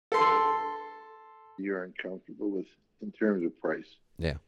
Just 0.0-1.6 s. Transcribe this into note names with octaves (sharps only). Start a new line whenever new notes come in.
A4 C6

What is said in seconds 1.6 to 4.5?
you're uncomfortable with in terms of price. Yeah.